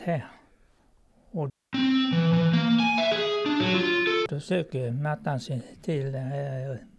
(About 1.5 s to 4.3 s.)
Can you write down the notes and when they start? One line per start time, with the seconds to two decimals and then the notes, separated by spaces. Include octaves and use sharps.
1.74 C4
2.12 E3
2.33 E3
2.53 A#3
2.80 G#5
2.98 E5
3.11 G#4
3.46 D4
3.60 F#3
3.74 F4
4.07 A4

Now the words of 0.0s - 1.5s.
här. Och